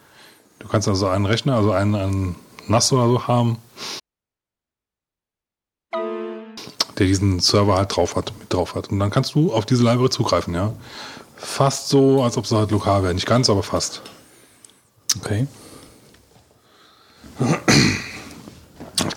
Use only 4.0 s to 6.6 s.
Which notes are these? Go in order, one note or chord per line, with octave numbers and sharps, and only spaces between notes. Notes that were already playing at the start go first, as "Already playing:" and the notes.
A3 A#3 F4 E5 B5 D#6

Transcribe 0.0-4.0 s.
Du kannst also einen Rechner, also einen, einen NAS oder so haben,